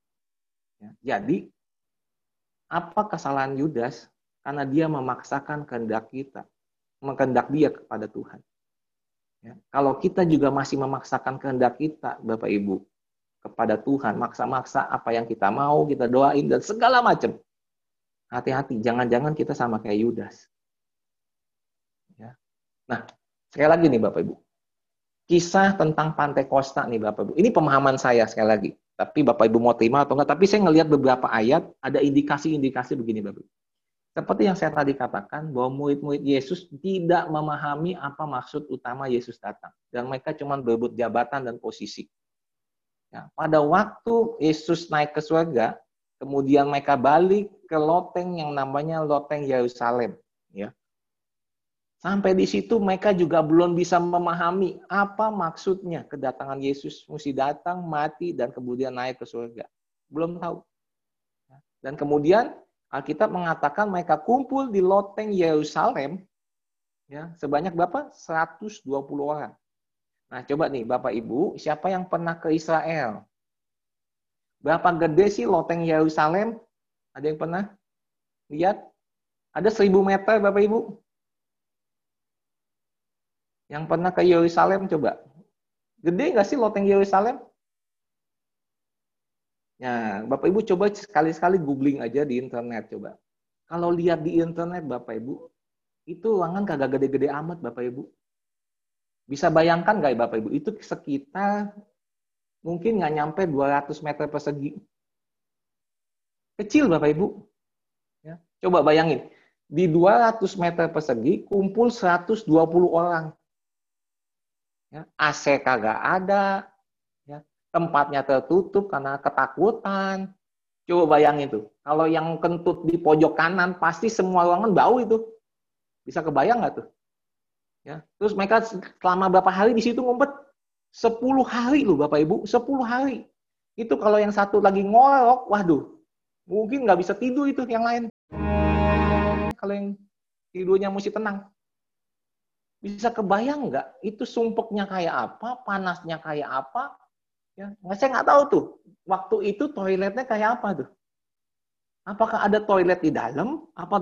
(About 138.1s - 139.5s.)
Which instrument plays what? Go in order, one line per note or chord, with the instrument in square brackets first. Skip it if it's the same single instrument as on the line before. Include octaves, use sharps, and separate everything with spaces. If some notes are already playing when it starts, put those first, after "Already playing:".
[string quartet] D#2 D#3 G#3 D#4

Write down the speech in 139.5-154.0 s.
kalau yang tidurnya mesti tenang. Bisa kebayang nggak itu sumpeknya kayak apa, panasnya kayak apa? Ya, saya nggak tahu tuh. Waktu itu toiletnya kayak apa tuh? Apakah ada toilet di dalam? Apa